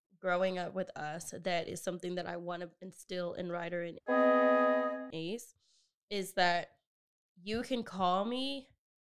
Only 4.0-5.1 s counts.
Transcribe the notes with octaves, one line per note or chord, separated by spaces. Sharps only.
B3 C4 G#4 D#5